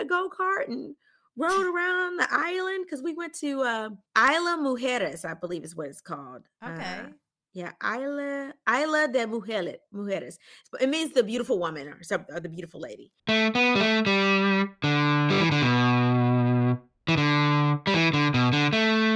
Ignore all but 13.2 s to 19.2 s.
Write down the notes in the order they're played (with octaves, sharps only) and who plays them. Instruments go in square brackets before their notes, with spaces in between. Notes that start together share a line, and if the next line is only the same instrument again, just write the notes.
[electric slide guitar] A3
B3
G3
A3
G3
D3
G3
E3
D3
B2
E3
D3
G3
E3
D3
B2
D3
A3